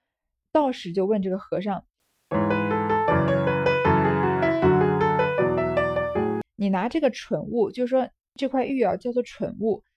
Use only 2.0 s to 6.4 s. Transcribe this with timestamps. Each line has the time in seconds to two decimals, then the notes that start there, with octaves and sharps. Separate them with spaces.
2.31 G#2 E3 C#5
2.50 B4
2.71 A4
2.89 A4
3.08 F#2 C#3 E3 D5
3.28 C#5
3.47 B4
3.66 B4
3.85 F#2 C#3 E3 A4
4.05 G#4
4.23 F#4
4.42 E4
4.62 F#2 D3 F#3 F#4
4.81 G#4
5.01 A4
5.19 B4
5.38 E2 B2 F#3 D5
5.58 E5
5.77 D5
5.96 D5
6.15 A2 F#3 G#4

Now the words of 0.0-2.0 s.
道士就问这个和尚